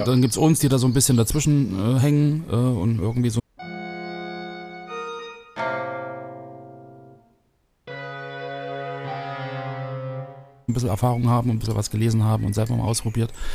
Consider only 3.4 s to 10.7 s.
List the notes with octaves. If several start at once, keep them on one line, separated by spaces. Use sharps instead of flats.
F3 G#3 F#5
A#4 D#6
A2 C3 A#3
C#3 B4
C3 G5